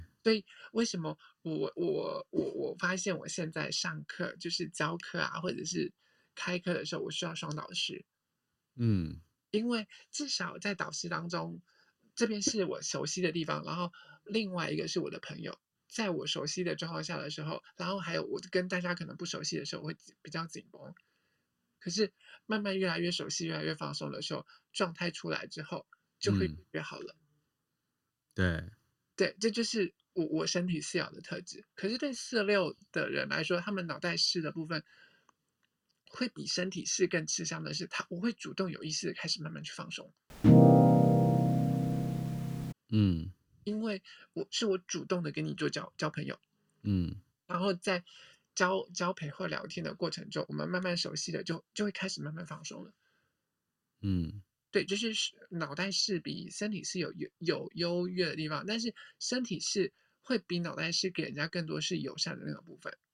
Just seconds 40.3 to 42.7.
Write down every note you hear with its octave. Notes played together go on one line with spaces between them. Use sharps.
C3 E3 G3 A#3 C4 D#4